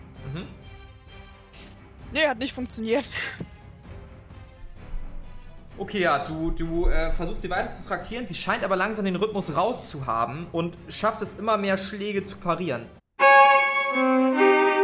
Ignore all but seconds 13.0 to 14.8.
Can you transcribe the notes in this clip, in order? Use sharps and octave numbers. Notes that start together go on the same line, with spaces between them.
C#5 G#5
C#6
C4
D#4 G4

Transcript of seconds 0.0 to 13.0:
Mhm. Nee, hat nicht funktioniert. Okay, ja, du, du äh, versuchst sie weiter zu traktieren. Sie scheint aber langsam den Rhythmus rauszuhaben und schafft es immer mehr Schläge zu parieren.